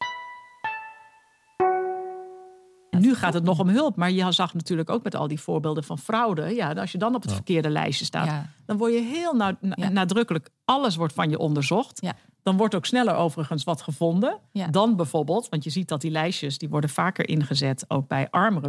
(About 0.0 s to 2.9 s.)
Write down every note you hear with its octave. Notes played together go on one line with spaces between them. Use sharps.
B5
A5
F#4